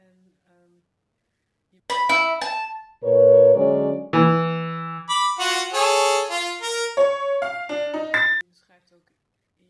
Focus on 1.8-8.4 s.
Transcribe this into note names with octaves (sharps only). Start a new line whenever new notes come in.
B5
E4
A5
A#2 A#4 B4 C#5
D3 F#3 G#3 C#4 D5
E3
B5 D6
F4 F#4 F#5
G#4 A4 C#5
F4
A#4
C#5
F5
D4
D#4
A6